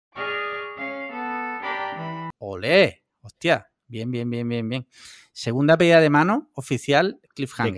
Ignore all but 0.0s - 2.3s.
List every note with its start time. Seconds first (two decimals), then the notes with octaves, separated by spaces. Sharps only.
0.15 G#4 D5 D#5 C#6 D6 F6
0.76 C#4 F5
1.10 B3 A4
1.62 D4 G4 A#4 D5 G5 B5
1.95 E3 B5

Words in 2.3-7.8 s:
¡Olé! Hostia, bien, bien, bien, bien, bien. Segunda pedida de mano oficial, Cliffhanger.